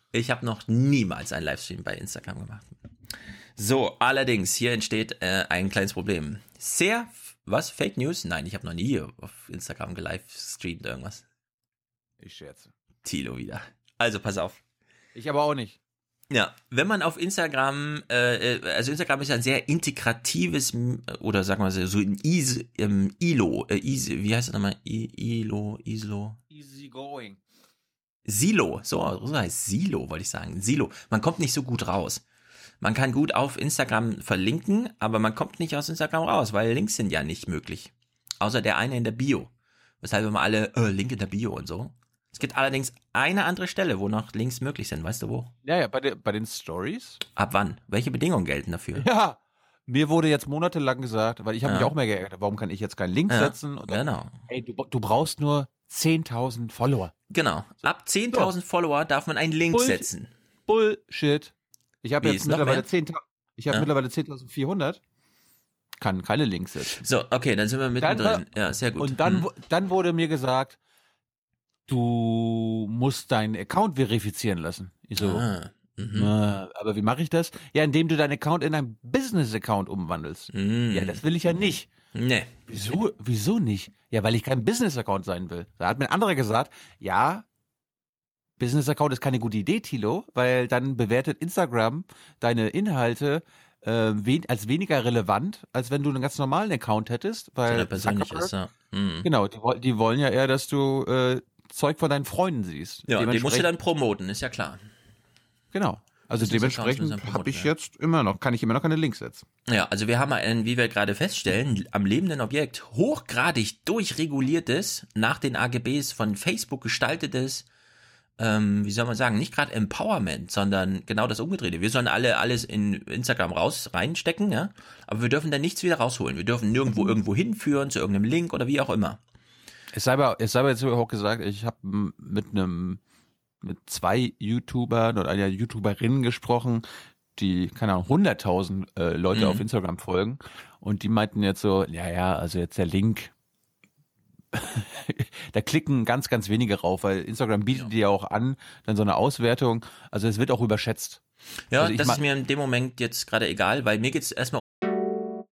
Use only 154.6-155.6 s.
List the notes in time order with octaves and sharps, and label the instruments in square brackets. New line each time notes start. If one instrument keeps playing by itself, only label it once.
[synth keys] G3 A3 F#4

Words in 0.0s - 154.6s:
Ich habe noch niemals einen Livestream bei Instagram gemacht. So, allerdings, hier entsteht äh, ein kleines Problem. Sehr, was, Fake News? Nein, ich habe noch nie auf Instagram gelivestreamt irgendwas. Ich scherze. Tilo wieder. Also, pass auf. Ich aber auch nicht. Ja, wenn man auf Instagram, äh, äh, also Instagram ist ja ein sehr integratives oder sagen wir mal so ein Is, ähm, ILO, äh, Is, wie heißt das nochmal? I, ILO, ISLO, Easy going. Silo, so, so heißt Silo, wollte ich sagen. Silo. Man kommt nicht so gut raus. Man kann gut auf Instagram verlinken, aber man kommt nicht aus Instagram raus, weil Links sind ja nicht möglich. Außer der eine in der Bio. Weshalb immer alle, äh, Link in der Bio und so. Es gibt allerdings eine andere Stelle, wo noch Links möglich sind. Weißt du wo? Ja, ja, bei, den bei den Stories. Ab wann? Welche Bedingungen gelten dafür? Ja. Mir wurde jetzt monatelang gesagt, weil ich habe Ja. mich auch mehr geärgert, warum kann ich jetzt keinen Link Ja, setzen? Und dann, genau. Ey, du, du brauchst nur 10.000 Follower. Genau. Ab 10.000 Follower darf man einen Link Bull- setzen. Bullshit. Ich habe jetzt mittlerweile mehr? 10, ich habe Ja. mittlerweile 10.400. Kann keine Links setzen. So, okay, dann sind wir mittendrin. Dann- ja, sehr gut. Und dann, Hm. dann wurde mir gesagt, du musst deinen Account verifizieren lassen. Ich so, Ah, mhm. äh, aber wie mache ich das? Ja, indem du deinen Account in einen Business-Account umwandelst. Mhm. Ja, das will ich ja nicht. Nee. Wieso, wieso nicht? Ja, weil ich kein Business-Account sein will. Da hat mir ein anderer gesagt, ja, Business-Account ist keine gute Idee, Tilo, weil dann bewertet Instagram deine Inhalte äh, wen als weniger relevant, als wenn du einen ganz normalen Account hättest. Weil Der persönlich Zuckerberg- ist, ja. Mhm. Genau, die, die wollen ja eher, dass du äh, Zeug von deinen Freunden siehst. Ja, den musst du dann promoten, ist ja klar. Genau. Also dementsprechend habe ich jetzt immer noch, kann ich immer noch keine Links setzen. Ja, also wir haben ein, wie wir gerade feststellen, am lebenden Objekt hochgradig durchreguliertes, nach den AGBs von Facebook gestaltetes, ähm, wie soll man sagen, nicht gerade Empowerment, sondern genau das Umgedrehte. Wir sollen alle alles in Instagram raus reinstecken, ja, aber wir dürfen dann nichts wieder rausholen. Wir dürfen nirgendwo mhm. irgendwo hinführen zu irgendeinem Link oder wie auch immer. Es sei aber, es sei aber jetzt auch gesagt, ich habe mit einem mit zwei YouTubern oder einer YouTuberin gesprochen, die, keine Ahnung, 100.000 äh, Leute mhm. auf Instagram folgen. Und die meinten jetzt so, ja, ja, also jetzt der Link, da klicken ganz, ganz wenige rauf, weil Instagram bietet ja. dir ja auch an, dann so eine Auswertung. Also es wird auch überschätzt. Ja, also das ist mir in dem Moment jetzt gerade egal, weil mir geht's erstmal